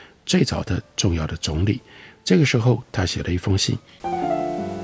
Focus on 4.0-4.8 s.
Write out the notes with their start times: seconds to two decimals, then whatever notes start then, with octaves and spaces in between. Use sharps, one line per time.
4.04 F3 G5
4.13 F#5
4.22 D3 F5
4.30 E5
4.39 F3
4.58 G2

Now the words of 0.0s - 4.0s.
最早的重要的总理。这个时候，他写了一封信